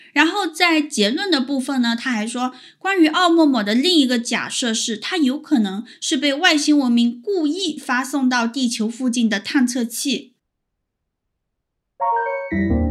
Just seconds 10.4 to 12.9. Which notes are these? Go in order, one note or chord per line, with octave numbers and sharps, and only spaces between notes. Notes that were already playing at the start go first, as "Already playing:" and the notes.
C#5 F5 A#5 C#6
A#4 A#5 B5 G6
C#5 C#7
F2 G3 E4 A#6 B6
D#2 A2 A#3 C4 D4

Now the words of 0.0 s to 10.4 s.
然后在结论的部分呢，他还说，关于奥莫莫的另一个假设是，它有可能是被外星文明故意发送到地球附近的探测器。